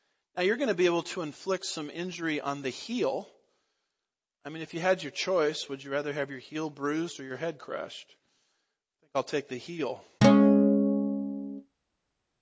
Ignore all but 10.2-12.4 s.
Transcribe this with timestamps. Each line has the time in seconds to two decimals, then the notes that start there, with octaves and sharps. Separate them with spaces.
10.21 G#3 C#4